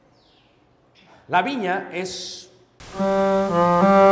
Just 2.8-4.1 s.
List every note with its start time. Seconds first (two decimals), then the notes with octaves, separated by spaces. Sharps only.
2.95 G3
3.52 F3
3.81 G3